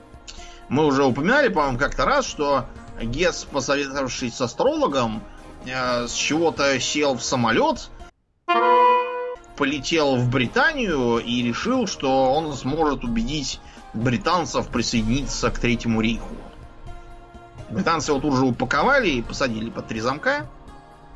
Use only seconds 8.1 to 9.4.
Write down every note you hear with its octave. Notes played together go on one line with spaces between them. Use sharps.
F4
A#3
B4